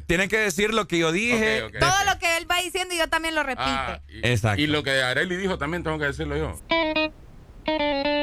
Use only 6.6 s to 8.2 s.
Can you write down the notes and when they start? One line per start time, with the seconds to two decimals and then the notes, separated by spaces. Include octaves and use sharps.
6.71 E4
6.83 D#4
6.96 D#4
7.68 D#4
7.79 D4
7.92 C#4
8.05 D4